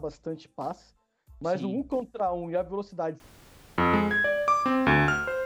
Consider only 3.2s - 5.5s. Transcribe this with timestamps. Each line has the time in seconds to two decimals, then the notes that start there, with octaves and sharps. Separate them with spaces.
3.78 F2
3.93 G#3
4.11 G#6
4.24 D5
4.48 D6
4.66 C4
4.86 D2
5.08 F6
5.27 C5